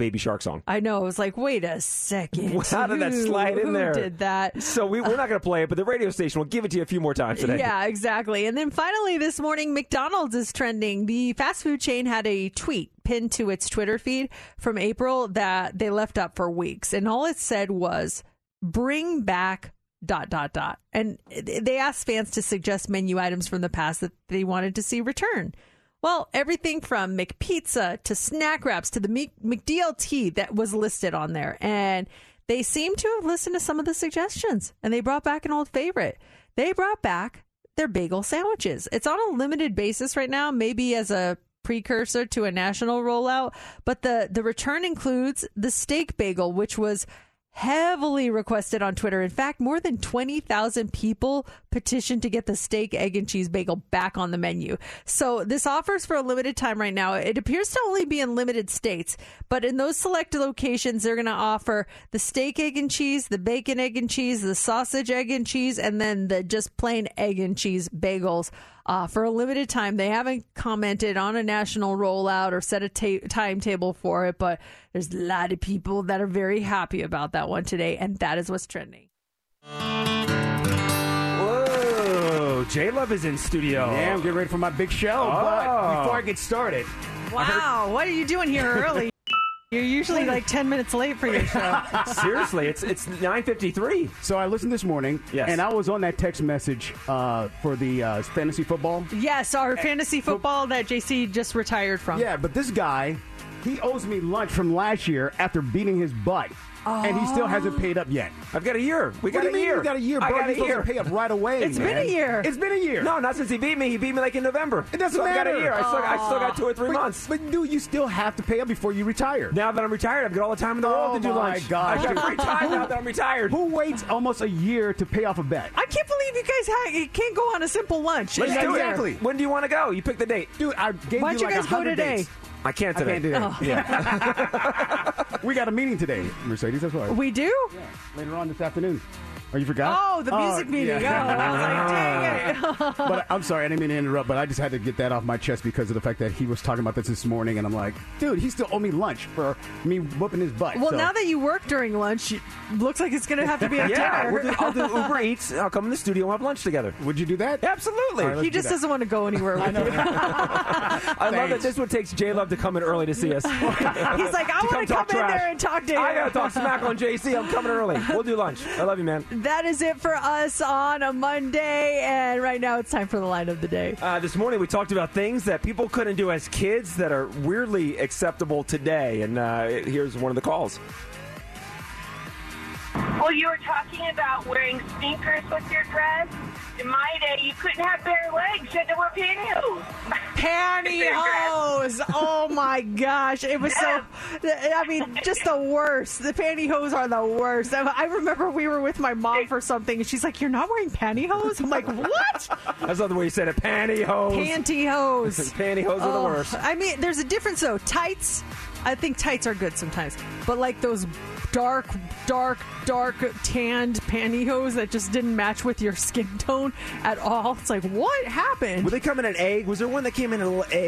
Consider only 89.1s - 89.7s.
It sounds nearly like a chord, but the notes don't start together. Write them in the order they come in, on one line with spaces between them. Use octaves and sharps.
F#7 E7 E6